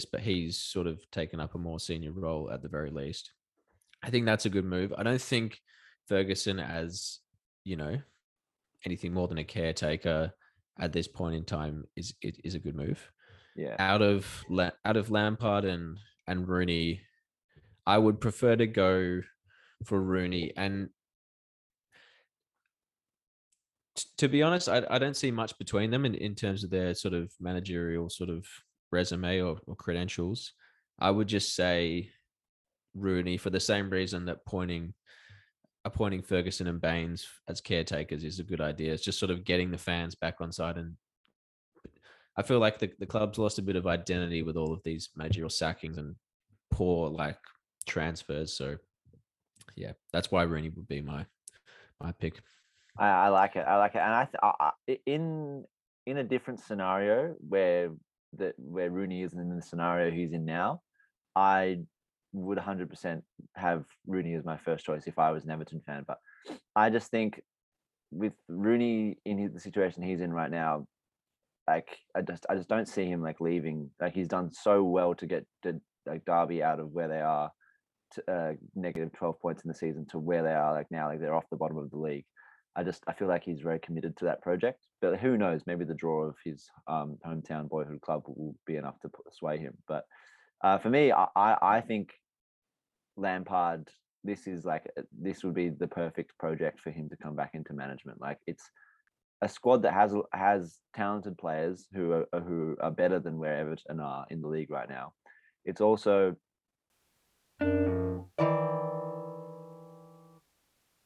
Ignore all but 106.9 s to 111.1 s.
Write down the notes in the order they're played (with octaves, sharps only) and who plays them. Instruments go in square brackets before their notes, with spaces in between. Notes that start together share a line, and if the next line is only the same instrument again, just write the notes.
[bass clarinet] F#2 [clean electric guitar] D4
[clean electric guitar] F2
[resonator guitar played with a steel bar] D#3 E3 D5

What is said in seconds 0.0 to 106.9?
but he's sort of taken up a more senior role at the very least. I think that's a good move. I don't think Ferguson as you know anything more than a caretaker at this point in time is is, is a good move Yeah, out of out of Lampard and and Rooney, I would prefer to go for Rooney. And t- to be honest, I, I don't see much between them in, in terms of their sort of managerial sort of resume or, or credentials. I would just say Rooney for the same reason that pointing appointing Ferguson and Baines as caretakers is a good idea. It's just sort of getting the fans back on side and I feel like the, the club's lost a bit of identity with all of these managerial sackings and poor like transfers. So yeah, that's why Rooney would be my my pick. I, I like it. I like it, and I, th- I, I in in a different scenario where that where Rooney isn't in the scenario he's in now, I would 100% have Rooney as my first choice if I was an Everton fan. But I just think with Rooney in his, the situation he's in right now, like I just I just don't see him like leaving. Like he's done so well to get to, like Derby out of where they are, to uh, negative 12 points in the season to where they are like now, like they're off the bottom of the league. I just I feel like he's very committed to that project. But who knows? Maybe the draw of his um, hometown boyhood club will be enough to sway him. But uh, for me, I, I think Lampard. This is like uh, this would be the perfect project for him to come back into management. Like it's a squad that has has talented players who are who are better than where Everton are in the league right now. It's also